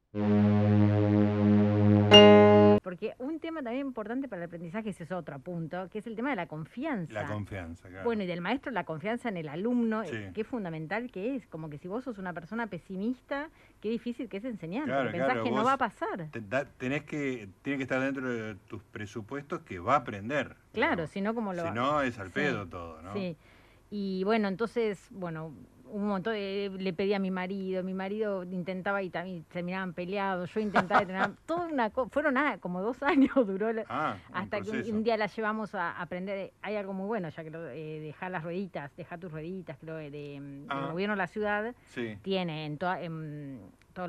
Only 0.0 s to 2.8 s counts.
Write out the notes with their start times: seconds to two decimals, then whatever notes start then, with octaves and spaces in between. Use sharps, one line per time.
0.13 G#2
2.11 G#3 F7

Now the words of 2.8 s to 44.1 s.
porque un tema también importante para el aprendizaje, ese es otro punto, que es el tema de la confianza. La confianza, claro. Bueno, y del maestro la confianza en el alumno, que es fundamental que es. Como que si vos sos una persona pesimista, qué difícil que es enseñar. Claro, pensás que no va a pasar. tenés que, tiene que estar dentro de tus presupuestos que va a aprender. Claro, si no, como lo Si no, es al pedo todo, ¿no? Sí. Y bueno, entonces, bueno, un montón le pedí a mi marido, mi marido intentaba y también terminaban peleados, yo intentaba detener, todo una fueron nada, como dos años duró ah, hasta que un, día la llevamos a aprender, hay algo muy bueno, ya que lo, eh, dejar las rueditas, dejar tus rueditas, creo, de, de, ah. gobierno de la ciudad, tiene en, todos